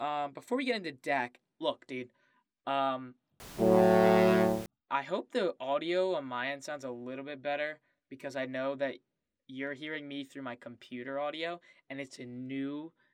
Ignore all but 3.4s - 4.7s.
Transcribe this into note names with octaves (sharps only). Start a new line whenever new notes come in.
A2 F#3